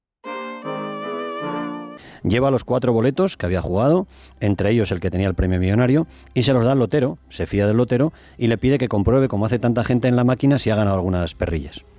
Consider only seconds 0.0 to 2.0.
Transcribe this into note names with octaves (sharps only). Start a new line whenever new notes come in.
A#3 D4 G4 C5
D#3 G#3 C4 D5
B3 E4 G#4
D3 F3 A#3 D4